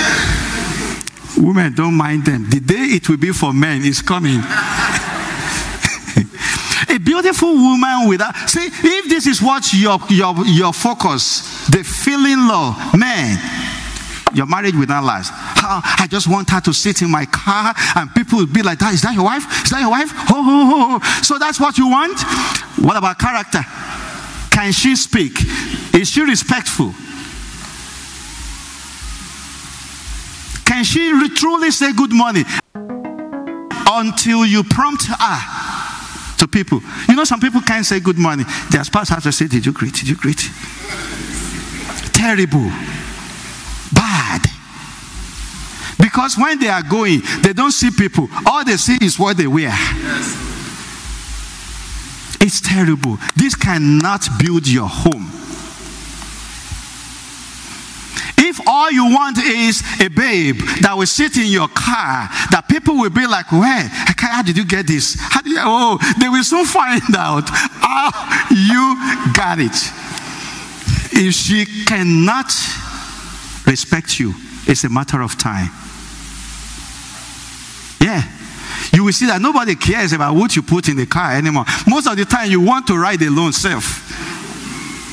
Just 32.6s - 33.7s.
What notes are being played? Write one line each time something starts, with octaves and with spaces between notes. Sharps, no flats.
G#3
B3
D#4
D#4
C#4
E4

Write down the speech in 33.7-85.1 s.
until you prompt her to people? You know, some people can't say good morning. Their spouse has to say, Did you greet? Did you greet? Terrible. Bad. Because when they are going, they don't see people. All they see is what they wear. Yes. It's terrible. This cannot build your home. If all you want is a babe that will sit in your car, that people will be like, where? How did you get this? How did you, oh, they will soon find out how you got it. If she cannot respect you, it's a matter of time. Yeah. You will see that nobody cares about what you put in the car anymore. Most of the time, you want to ride alone self.